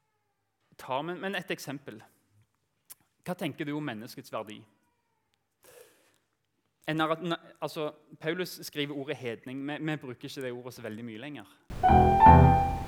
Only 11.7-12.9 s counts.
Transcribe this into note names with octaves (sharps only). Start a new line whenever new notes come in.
F#5
E1 G5
A5
E2 C3 G5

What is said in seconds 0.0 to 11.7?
ta, Men, men et eksempel. Hva tenker du om menneskets verdi? Altså, Paulus skriver ordet hedning. Vi, vi, bruker ikke det ordet så veldig mye lenger.